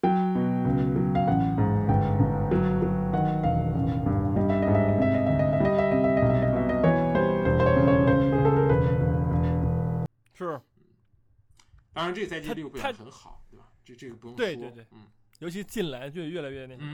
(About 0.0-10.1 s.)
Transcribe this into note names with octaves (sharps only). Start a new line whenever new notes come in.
F#3 G5
B2
C#2
F#3
F5
A1 F#5
G#2
G1 G5
G1
F#3
F#3
D#3 F#5
E1 F5
A1
G2
G3 D#5
E5
D#5
G#2
E5
D#5
C3 E5
D#5
D2 E5
D#5
E5
G3 D#5
E5
C3 D#5
E5
D#5
B1
E5
D#5
B2 E5
D#5
E3 C#5
G3 C5
E1 C5
C5
C#5
C#3
C#5
C#2 C5
G#4
C#2
A4
A#4
E1 B4
E1
E1
E1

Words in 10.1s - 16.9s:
是，当然这赛季利物浦也很好，对吧？这这个不用说，对对对嗯，尤其进来就越来越那什么。